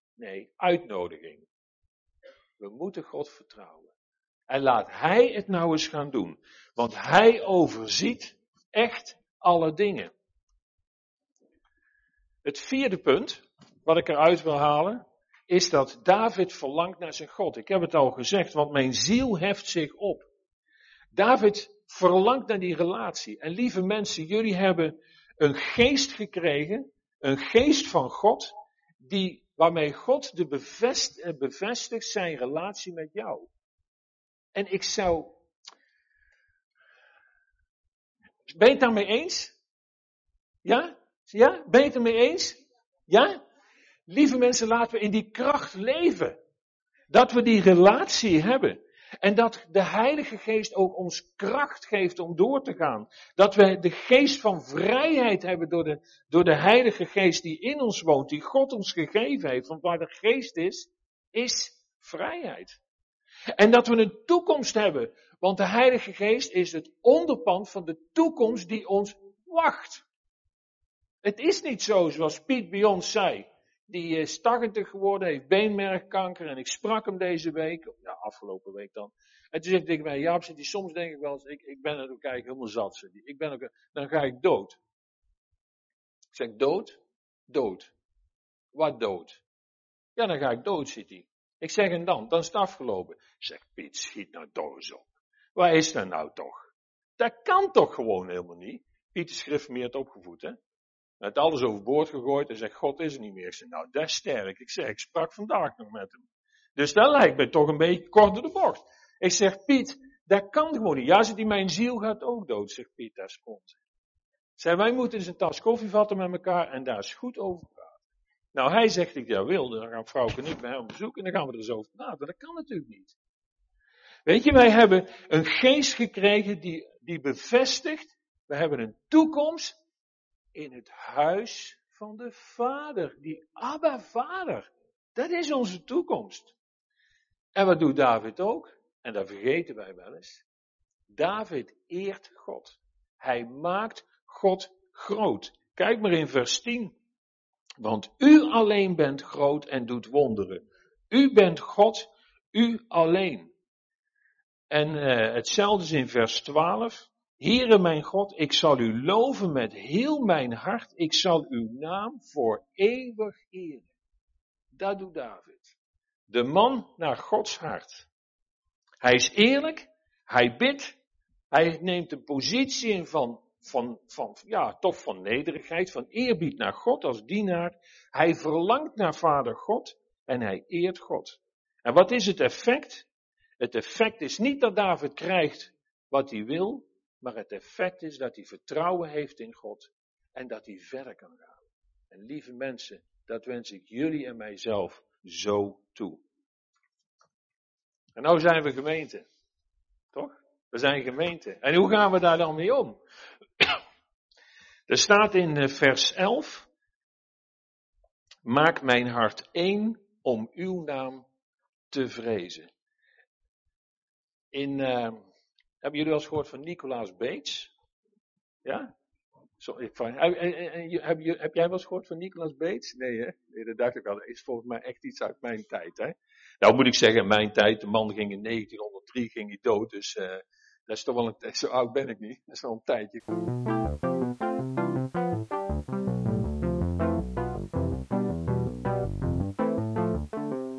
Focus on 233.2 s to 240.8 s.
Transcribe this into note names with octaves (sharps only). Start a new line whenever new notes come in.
A2 F3
B2
A3 E4 G4
D2
C3 F3 C4 G4
B2
A3 C4 F4
C3
E3 G3 D4 F4
C3
F3 B3
A2
G3 D4 G4
D2
C3 G3
B1
A2 G3
D2
C3 F3
F2
E3 A3 C4 F4
B1
B2 B3 F4
G1
F2 C3 E3
C2
B2 G3 B3 D4
E2
B2 G3
B1
B2 G3 B3
G1
F2 C3
G2
E3 A3 C4 E4
A2
F3 A3
D2
D3 A3
C3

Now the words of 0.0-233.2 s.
Nee, uitnodiging. We moeten God vertrouwen. En laat Hij het nou eens gaan doen. Want Hij overziet echt alle dingen. Het vierde punt, wat ik eruit wil halen, is dat David verlangt naar zijn God. Ik heb het al gezegd, want mijn ziel heft zich op. David verlangt naar die relatie. En lieve mensen, jullie hebben een geest gekregen, een geest van God, die, waarmee God de bevest, eh, bevestigt zijn relatie met jou. En ik zou. Ben je het daarmee eens? Ja? Ja? Ben je het ermee eens? Ja? Lieve mensen, laten we in die kracht leven. Dat we die relatie hebben. En dat de Heilige Geest ook ons kracht geeft om door te gaan. Dat we de geest van vrijheid hebben door de, door de Heilige Geest die in ons woont, die God ons gegeven heeft. Want waar de Geest is, is vrijheid. En dat we een toekomst hebben. Want de Heilige Geest is het onderpand van de toekomst die ons wacht. Het is niet zo zoals Piet bij zei. Die is 80 geworden, heeft beenmergkanker en ik sprak hem deze week, ja afgelopen week dan. En toen zei ik tegen mij, Jaap, die soms denk ik wel eens, ik, ik ben er ook eigenlijk helemaal zat. Ik ben ook, dan ga ik dood. Ik zeg, dood? Dood. Wat dood? Ja, dan ga ik dood, zit hij. Ik zeg, en dan? Dan is het afgelopen. Zeg, Piet, schiet nou doos op. Waar is dat nou toch? Dat kan toch gewoon helemaal niet? Piet is gereformeerd opgevoed, hè? Hij alles overboord gegooid en zegt, God is er niet meer. Ik zeg, nou, dat is sterk. Ik zeg, ik sprak vandaag nog met hem. Dus dat lijkt me toch een beetje kort door de bocht. Ik zeg, Piet, dat kan gewoon niet. Ja, zegt hij, mijn ziel gaat ook dood, zegt Piet, dat is onzin. Zeg, wij moeten eens een tas koffie vatten met elkaar en daar is goed over praten. Nou, hij zegt, ik dat wil, dan gaan vrouw en ik bij hem bezoeken en dan gaan we er eens over praten. Dat kan natuurlijk niet. Weet je, wij hebben een geest gekregen die, die bevestigt, we hebben een toekomst in het huis van de Vader. Die Abba Vader. Dat is onze toekomst. En wat doet David ook? En dat vergeten wij wel eens. David eert God. Hij maakt God groot. Kijk maar in vers 10. Want u alleen bent groot en doet wonderen. U bent God, u alleen. En uh, hetzelfde is in vers 12. Heere mijn God, ik zal u loven met heel mijn hart. Ik zal uw naam voor eeuwig eren. Dat doet David. De man naar Gods hart. Hij is eerlijk, hij bidt, Hij neemt een positie in van, van, van, ja, toch van nederigheid, van eerbied naar God als dienaar. Hij verlangt naar Vader God en hij eert God. En wat is het effect? Het effect is niet dat David krijgt wat hij wil, maar het effect is dat hij vertrouwen heeft in God en dat hij verder kan gaan. En lieve mensen, dat wens ik jullie en mijzelf zo toe. En nou zijn we gemeente. Toch? We zijn gemeente. En hoe gaan we daar dan mee om? Er staat in eh, vers 11. Maak mijn hart één om uw naam te vrezen. In, uh, hebben jullie wel eens gehoord van Nicolaas Beets? Ja? Zo, ik, van, heb, heb, heb, jij wel eens gehoord van Nicolaas Beets? Nee, hè? Nee, dat dacht ik al. Dat is volgens mij echt iets uit mijn tijd, hè? Nou moet ik zeggen, in mijn tijd, de man ging in 1903 ging hij dood, dus uh, dat is toch wel een, zo oud ben ik niet, dat is wel een tijdje